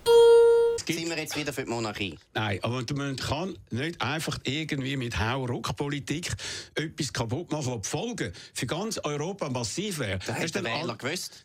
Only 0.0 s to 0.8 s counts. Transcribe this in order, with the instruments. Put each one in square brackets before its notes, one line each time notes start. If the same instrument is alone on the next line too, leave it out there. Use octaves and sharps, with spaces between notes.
[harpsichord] A#4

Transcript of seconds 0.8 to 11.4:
gibt- Sind wir jetzt wieder für die Monarchie? Nein, aber man kann nicht einfach irgendwie mit Hau-Ruck-Politik etwas kaputt machen, die Folgen für ganz Europa massiv wären. Das hat der Wähler gewusst.